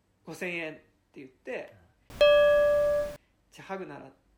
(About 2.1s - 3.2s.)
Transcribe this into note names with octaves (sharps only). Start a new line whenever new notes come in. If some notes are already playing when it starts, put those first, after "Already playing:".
D5